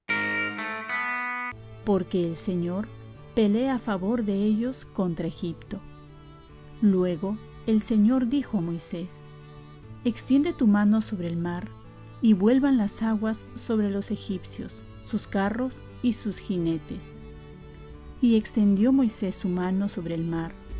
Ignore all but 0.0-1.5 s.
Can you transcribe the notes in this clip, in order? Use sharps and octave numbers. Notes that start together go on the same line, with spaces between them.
G#2 A#4
A3
B3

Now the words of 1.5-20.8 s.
porque el Señor pelea a favor de ellos contra Egipto. Luego el Señor dijo a Moisés, Extiende tu mano sobre el mar, y vuelvan las aguas sobre los egipcios, sus carros y sus jinetes. Y extendió Moisés su mano sobre el mar,